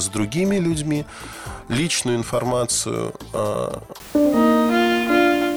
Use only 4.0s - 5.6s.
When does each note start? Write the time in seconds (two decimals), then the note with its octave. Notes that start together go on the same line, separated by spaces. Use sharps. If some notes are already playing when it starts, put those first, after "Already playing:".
4.15 D4
4.25 C4
4.34 A#3 D#4
4.71 F4
5.09 D4 F4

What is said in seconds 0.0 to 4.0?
с другими людьми, личную информацию, э,